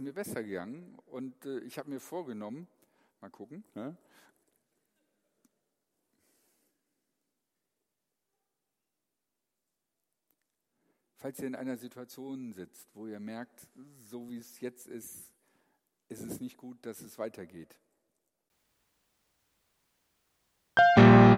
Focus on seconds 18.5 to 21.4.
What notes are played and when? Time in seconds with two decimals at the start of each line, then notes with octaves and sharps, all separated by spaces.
20.77 F5 G6
20.97 A#1 A#2 G3 G5